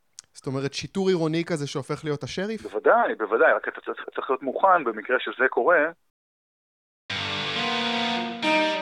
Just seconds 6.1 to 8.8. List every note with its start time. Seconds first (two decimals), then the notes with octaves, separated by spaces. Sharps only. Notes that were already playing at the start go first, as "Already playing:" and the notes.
7.10 G2 D3
7.56 F3 A#3 B3
8.43 G3 D#4